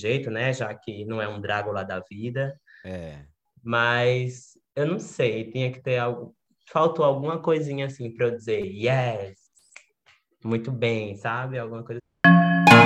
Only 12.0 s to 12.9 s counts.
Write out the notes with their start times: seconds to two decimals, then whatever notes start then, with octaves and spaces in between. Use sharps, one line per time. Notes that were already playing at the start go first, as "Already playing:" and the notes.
12.24 F3 C#4
12.67 A#2 G#5